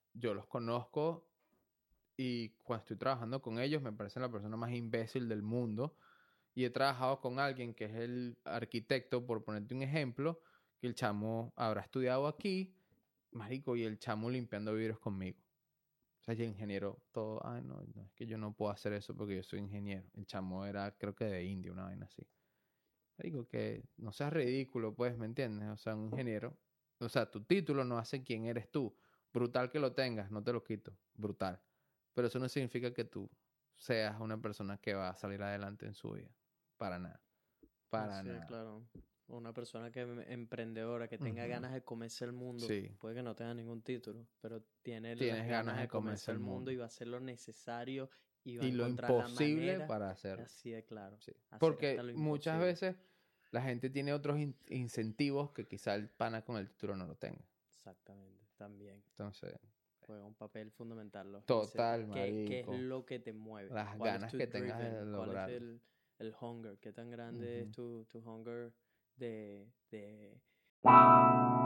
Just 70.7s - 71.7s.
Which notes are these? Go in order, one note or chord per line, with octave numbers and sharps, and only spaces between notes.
C#2 B2 A3 E4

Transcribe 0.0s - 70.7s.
Yo los conozco y cuando estoy trabajando con ellos me parecen la persona más imbécil del mundo. Y he trabajado con alguien que es el arquitecto, por ponerte un ejemplo, que el chamo habrá estudiado aquí, marico, y el chamo limpiando vidrios conmigo. O sea, el ingeniero, todo, no, no, es que yo no puedo hacer eso porque yo soy ingeniero. El chamo era, creo que de India, una vaina así. Marico, que no seas ridículo, pues, ¿me entiendes? O sea, un ingeniero, o sea, tu título no hace quién eres tú. Brutal que lo tengas, no te lo quito, brutal. Pero eso no significa que tú seas una persona que va a salir adelante en su vida. Para nada. Para Sí, nada. claro. Una persona que em- emprendedora, que tenga ganas de comerse el mundo, Sí. puede que no tenga ningún título, pero tiene Tienes ganas de comerse el mundo y va a hacer lo necesario y va a lo la imposible manera, para hacerlo. Así de claro. Sí. Porque muchas veces la gente tiene otros in- incentivos que quizá el pana con el título no lo tenga. Exactamente, también. Entonces, Juega un papel fundamental. los Total. ¿Qué, qué es lo que te mueve? Las ¿Cuál es ganas que tengas de driven? ¿Cuál es el, el hunger? ¿Qué tan grande es tu, tu hunger de, de